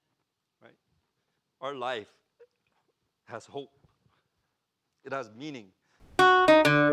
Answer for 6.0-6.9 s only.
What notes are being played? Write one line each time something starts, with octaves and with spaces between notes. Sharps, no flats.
F#4
D#4
D3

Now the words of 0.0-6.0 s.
Right? Our life has hope. It has meaning.